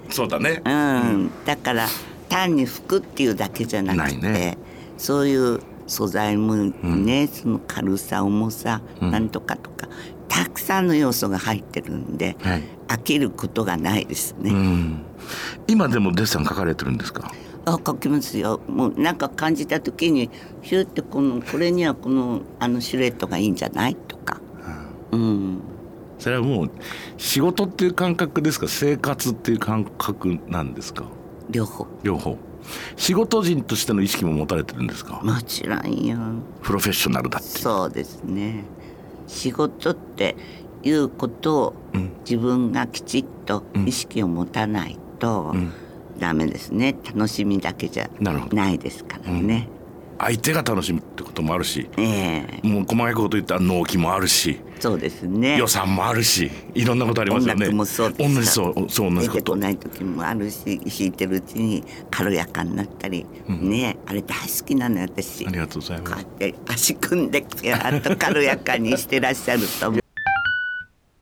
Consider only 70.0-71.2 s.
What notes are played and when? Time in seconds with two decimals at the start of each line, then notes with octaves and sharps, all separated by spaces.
70.17 A6
70.27 G5
70.36 F6
70.45 F#6